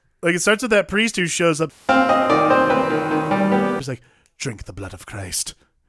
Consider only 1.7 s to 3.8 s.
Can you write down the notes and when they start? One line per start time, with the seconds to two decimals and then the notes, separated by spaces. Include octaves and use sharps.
1.89 C4 F5
2.09 C4 D#5
2.30 D#3 D5
2.50 C4 C5
2.70 C4 B4
2.90 D#3
3.11 D#3
3.31 G3
3.52 B3 G4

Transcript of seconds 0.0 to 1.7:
Like it starts with that priest who shows up.